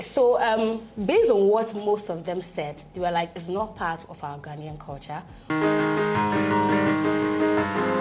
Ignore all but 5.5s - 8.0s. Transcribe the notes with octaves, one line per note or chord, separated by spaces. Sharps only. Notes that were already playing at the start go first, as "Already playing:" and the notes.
Already playing: D#3
G#3 D#4
D#3
G#3 D#4
G#2
D#3 G3
G#2
D#3 G3
D#3
G#3 D#4
D#3
G#3 D#4
G2
F3 G#3 C4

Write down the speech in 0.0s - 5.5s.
So, um, based on what most of them said, they were like, it's not part of our Ghanaian culture